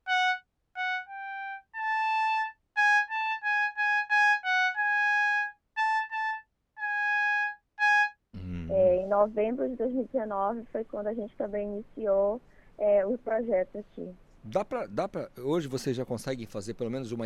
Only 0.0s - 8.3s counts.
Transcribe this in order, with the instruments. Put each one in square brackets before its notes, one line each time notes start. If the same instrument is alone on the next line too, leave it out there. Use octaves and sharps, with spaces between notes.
[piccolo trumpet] F#5
F#5
G5
A5
G#5
A5
G#5
G#5
G#5
F#5
G#5
A5
A5
G#5
G#5